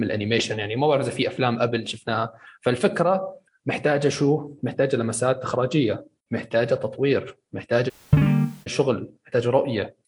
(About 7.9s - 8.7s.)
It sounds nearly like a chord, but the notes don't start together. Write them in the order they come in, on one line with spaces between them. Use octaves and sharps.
D3 C#4 G3 A#3